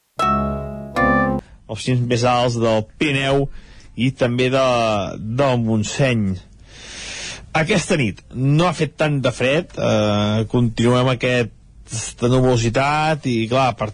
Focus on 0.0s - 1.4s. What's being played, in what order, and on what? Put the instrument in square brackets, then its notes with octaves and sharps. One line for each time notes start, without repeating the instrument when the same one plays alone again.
[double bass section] C#2 G#3 [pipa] F#4 E5
[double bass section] C#2 B3 [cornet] C4 [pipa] F4 [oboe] D5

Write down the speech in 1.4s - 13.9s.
els cims més alts del Pirineu i també de, del Montseny aquesta nit no ha fet tant de fred eh, continuem aquesta nubositat i clar, per